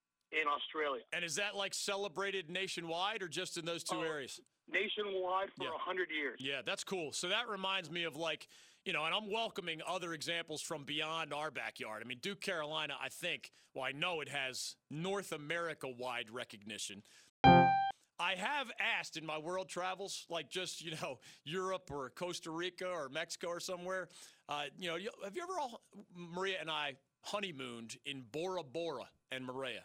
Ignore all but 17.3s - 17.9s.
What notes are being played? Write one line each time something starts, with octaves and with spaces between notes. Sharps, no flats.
C3 F3 G5